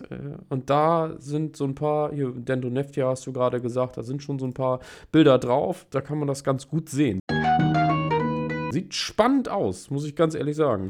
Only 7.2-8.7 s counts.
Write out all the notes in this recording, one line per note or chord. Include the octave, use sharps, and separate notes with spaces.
D#2 G#5
F#5
D#3 F#5
F5
D#4 C#5
A#4
A#3 B4
B4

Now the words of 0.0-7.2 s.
Äh, und da sind so ein paar, hier Dendroneftia hast du gerade gesagt, da sind schon so ein paar Bilder drauf. Da kann man das ganz gut sehen.